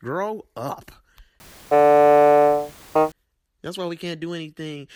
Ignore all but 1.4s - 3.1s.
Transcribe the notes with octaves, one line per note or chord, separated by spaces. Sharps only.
D3
D#3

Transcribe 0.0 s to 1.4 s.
Grow up.